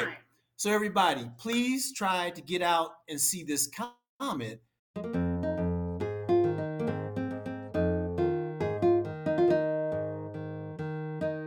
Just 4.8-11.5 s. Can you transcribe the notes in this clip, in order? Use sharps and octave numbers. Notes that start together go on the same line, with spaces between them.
G#3
A#3
F2 C4
D#4
F2
G#2 G#4
F4
D#3
D#4
A#3
G#2 C4
C4
G#2
C4
F2 D#4
D#3 F4
G#2 G#4
F4
D#3
D#4
F4
D#3 D#4
G#2
D#3
D#3
D#3 D#4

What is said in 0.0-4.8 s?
time. So everybody, please try to get out and see this comet